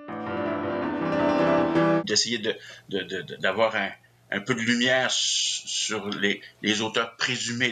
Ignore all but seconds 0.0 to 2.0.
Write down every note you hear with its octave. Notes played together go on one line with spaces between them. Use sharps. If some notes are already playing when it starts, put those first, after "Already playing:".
Already playing: D4
A1
G2 F3
D4
A1 E4
G2 F3
C4
E2 D4
E3 G3 C4
D4
E2 E4
C4
E3 G3 D4
E4
E2
E3 G3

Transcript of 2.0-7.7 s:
d'essayer d'avoir de, de, un, un, peu de lumière sur les, les auteurs présumés